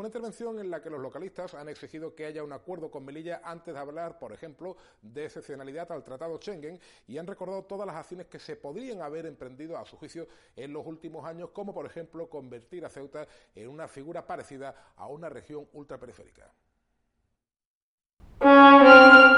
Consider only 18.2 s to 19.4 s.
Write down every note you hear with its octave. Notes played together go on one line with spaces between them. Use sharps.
C#4
C4 F6